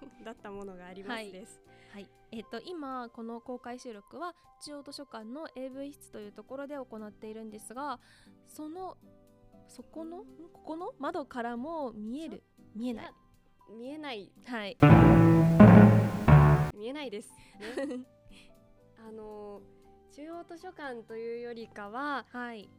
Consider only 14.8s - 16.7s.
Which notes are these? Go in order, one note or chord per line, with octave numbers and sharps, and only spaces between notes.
D3
B1 A2 E3
A1 A2 F3 G#3
G#3
D2 D3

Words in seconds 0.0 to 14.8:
だったものがありますはいです、はい、えっと今この公開収録は中央図書館の AV 室というところで行っているんですが そのそこの？ん。ここの？窓からも見える。見えない。や見えない。はい。